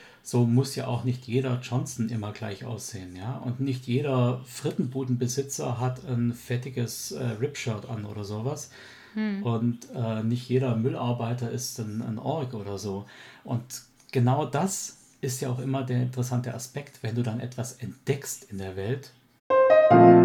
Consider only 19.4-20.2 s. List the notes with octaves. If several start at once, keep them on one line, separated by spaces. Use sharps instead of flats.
C5
D#5
A#2 F3 A3 C4 F5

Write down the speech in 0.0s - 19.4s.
so muss ja auch nicht jeder Johnson immer gleich aussehen, ja. Und nicht jeder Frittenbudenbesitzer hat ein fettiges äh, Ripshirt an oder sowas. Hm. Und äh, nicht jeder Müllarbeiter ist ein, ein Org oder so. Und genau das ist ja auch immer der interessante Aspekt, wenn du dann etwas entdeckst in der Welt,